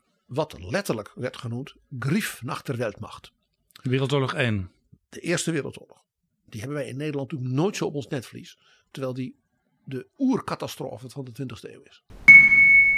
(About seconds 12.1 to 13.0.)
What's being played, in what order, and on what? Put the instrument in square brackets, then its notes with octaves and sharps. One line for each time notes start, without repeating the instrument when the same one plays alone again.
[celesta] C#7